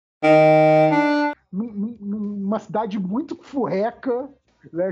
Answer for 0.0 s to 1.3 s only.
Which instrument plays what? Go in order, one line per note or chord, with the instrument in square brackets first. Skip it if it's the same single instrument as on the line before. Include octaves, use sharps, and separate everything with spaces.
[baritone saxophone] D#3
D4